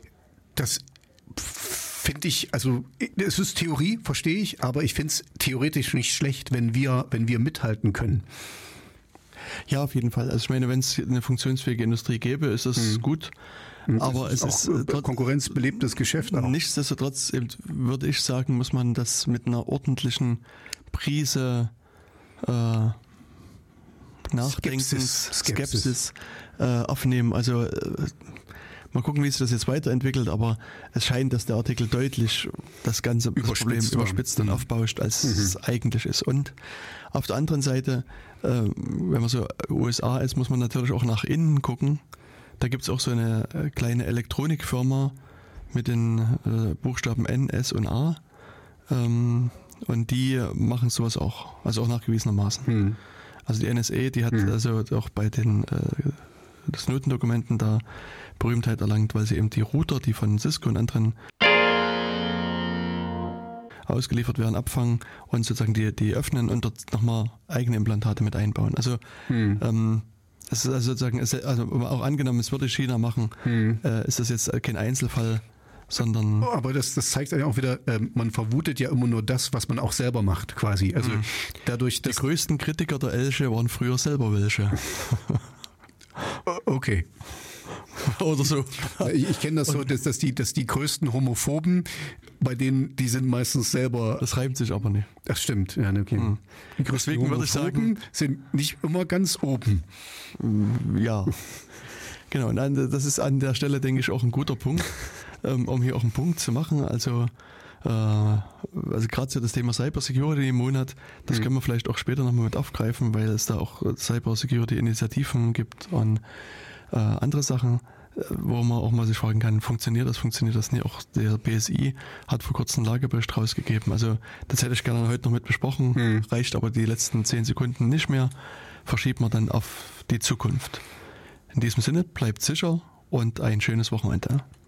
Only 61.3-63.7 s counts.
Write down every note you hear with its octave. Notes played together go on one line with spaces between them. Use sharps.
F2 A#3 G#4 A#4 C5 D5 F5